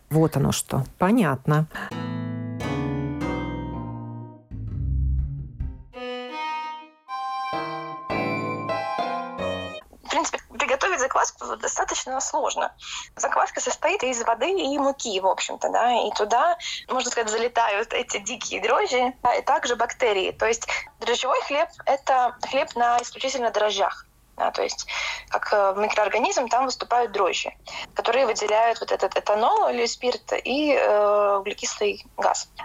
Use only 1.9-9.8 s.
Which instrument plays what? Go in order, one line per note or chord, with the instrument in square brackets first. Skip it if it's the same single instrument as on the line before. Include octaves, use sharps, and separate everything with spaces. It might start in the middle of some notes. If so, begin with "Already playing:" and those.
[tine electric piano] A2 B3 [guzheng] E3
[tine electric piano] D#2 C#3 [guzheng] B3 D4
[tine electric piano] B1 B2 E3 [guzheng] D#4 C5
[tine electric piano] A#2
[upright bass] G#1
F#1 C2
C#3
A#1
C3
[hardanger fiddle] B3
D#4
[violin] G5 [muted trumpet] C6
[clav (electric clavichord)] D#3 [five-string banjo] E4
[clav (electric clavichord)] A1 D3 G4 [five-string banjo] G3 B3 E5 [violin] D7
[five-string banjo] E5 [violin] G5 G#5
[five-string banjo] F3 F5 [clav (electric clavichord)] B3
[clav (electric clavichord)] F#2 C#5 [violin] D#5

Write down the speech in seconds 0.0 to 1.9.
Вот оно что. Понятно.